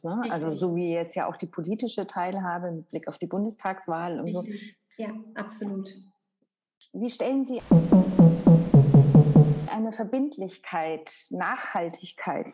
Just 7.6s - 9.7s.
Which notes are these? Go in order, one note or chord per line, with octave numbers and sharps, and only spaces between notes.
E3
F#3
E3
E3
C#3
C#3
D3
D3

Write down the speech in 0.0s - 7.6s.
Ne? Also so wie jetzt ja auch die politische Teilhabe mit Blick auf die Bundestagswahl und Richtig. so ja, absolut. Wie stellen Sie